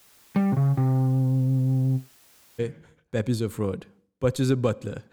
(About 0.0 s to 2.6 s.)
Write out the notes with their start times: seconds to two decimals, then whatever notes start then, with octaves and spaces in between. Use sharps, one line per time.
0.36 G3
0.52 C3
0.57 C#3
0.77 C3